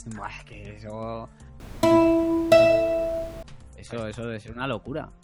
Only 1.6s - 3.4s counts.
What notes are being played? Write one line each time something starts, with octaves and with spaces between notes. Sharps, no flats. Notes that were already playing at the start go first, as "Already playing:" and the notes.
E4
E5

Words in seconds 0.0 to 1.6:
que eso,